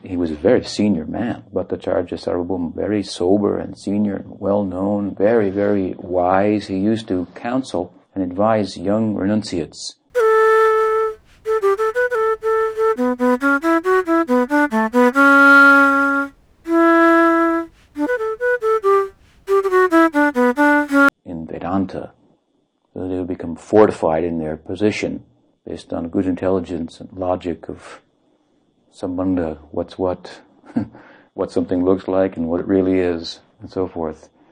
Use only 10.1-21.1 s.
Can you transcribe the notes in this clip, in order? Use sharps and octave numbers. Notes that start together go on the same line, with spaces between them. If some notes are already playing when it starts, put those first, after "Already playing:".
B4
A4
A4
G4
A4
B4
B4
A4
A4
A4
B3
B3
C#4
E4
F#4
E4
B3
D4
A3
B3
C#4
E4
D4
B4
A4
B4
A4
G4
G4
G4
F#4
E4
D4
B3
D4
C#4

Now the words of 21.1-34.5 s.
in Vedanta so that they would become fortified in their position based on good intelligence and logic of sambandha, what's what, what something looks like and what it really is, and so forth.